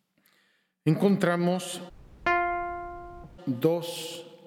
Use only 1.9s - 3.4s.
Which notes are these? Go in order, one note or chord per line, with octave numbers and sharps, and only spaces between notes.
F4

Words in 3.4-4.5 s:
dos